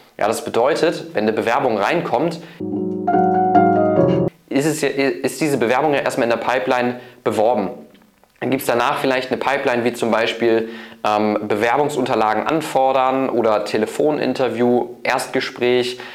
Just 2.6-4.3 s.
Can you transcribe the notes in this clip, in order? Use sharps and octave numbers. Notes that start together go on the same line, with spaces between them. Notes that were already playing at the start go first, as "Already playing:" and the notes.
Already playing: G#2 F#3
G#2 F#3
F5
G#2 F#3 F#5
F#5
G#2 F#3 F5
D#5
F2 C3 D#3 F#3 C#5